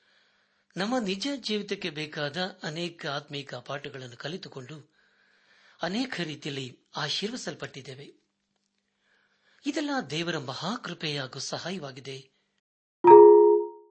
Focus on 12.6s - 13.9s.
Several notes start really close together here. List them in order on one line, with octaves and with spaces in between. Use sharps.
F4 A#5 G#4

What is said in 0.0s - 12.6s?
ನಮ್ಮ ನಿಜ ಜೀವಿತಕ್ಕೆ ಬೇಕಾದ ಅನೇಕ ಆತ್ಮೀಕ ಪಾಠಗಳನ್ನು ಕಲಿತುಕೊಂಡು ಅನೇಕ ರೀತಿಯಲ್ಲಿ ಆಶೀರ್ವಿಸಲ್ಪಟ್ಟಿದ್ದೇವೆ. ಇದೆಲ್ಲ ದೇವರ ಮಹಾಕೃಪೆಯಾಗೂ ಸಹಾಯವಾಗಿದೆ.